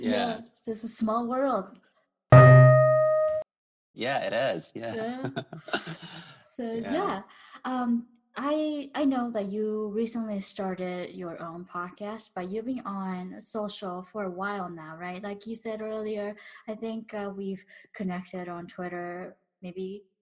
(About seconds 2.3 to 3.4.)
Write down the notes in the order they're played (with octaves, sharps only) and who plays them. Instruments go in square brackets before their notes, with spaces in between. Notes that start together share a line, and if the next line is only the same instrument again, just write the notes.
[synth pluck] C3 [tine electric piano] D#5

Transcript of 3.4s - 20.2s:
Yeah, it is. Yeah. So Yeah. yeah, um, I I know that you recently started your own podcast, but you've been on social for a while now, right? Like you said earlier, I think uh, we've connected on Twitter maybe